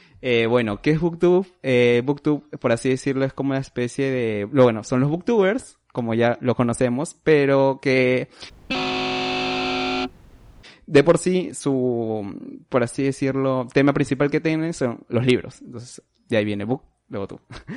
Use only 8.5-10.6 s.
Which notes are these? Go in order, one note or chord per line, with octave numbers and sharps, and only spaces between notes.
C4 F#4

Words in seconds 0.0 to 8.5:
Eh, bueno, ¿qué es BookTube? Eh, BookTube, por así decirlo, es como una especie de... Bueno, son los BookTubers, como ya lo conocemos, pero que